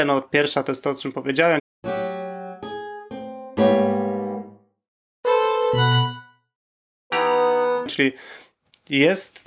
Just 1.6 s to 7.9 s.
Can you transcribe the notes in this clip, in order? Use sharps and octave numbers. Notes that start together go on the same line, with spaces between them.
F#3 F#4 G4
G#4
C4
G#2 G3 A#3 B3 G4 C#5
A4 B4 C5
B2 F#5 B5
E3 B3 D#4 G4 B4 F#5 A#5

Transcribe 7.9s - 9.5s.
czyli jest